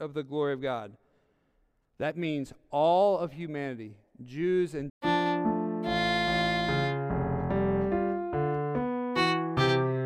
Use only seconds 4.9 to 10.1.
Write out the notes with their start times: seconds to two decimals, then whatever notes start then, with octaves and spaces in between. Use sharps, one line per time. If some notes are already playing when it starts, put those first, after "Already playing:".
5.04 F3 D4
5.45 A3
5.86 A1 F4
6.28 A1
6.68 C#3
7.10 F1
7.50 G3
7.92 F4
8.33 D3
8.75 B3
9.16 E3 F#4
9.57 C3 G4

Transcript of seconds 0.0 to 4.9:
of the glory of God. That means all of humanity, Jews and